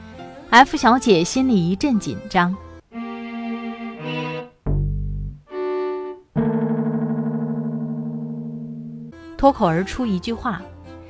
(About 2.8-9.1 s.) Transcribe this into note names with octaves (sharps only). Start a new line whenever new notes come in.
A#3 G4
D#3 B3
G1
D4 F#4
D#3 A3 A#3